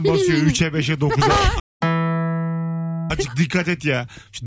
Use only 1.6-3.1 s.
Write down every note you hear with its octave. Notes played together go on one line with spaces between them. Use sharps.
E3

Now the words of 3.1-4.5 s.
Açık dikkat et ya. Şu